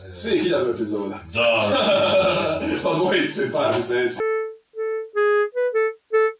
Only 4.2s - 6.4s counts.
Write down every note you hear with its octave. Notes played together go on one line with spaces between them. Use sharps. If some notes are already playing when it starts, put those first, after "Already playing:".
Already playing: A4
A4
G#4
B4
A4
A4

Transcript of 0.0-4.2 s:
e. Svi hiljadu epizoda. Da, Pa dvojice, par mjeseci.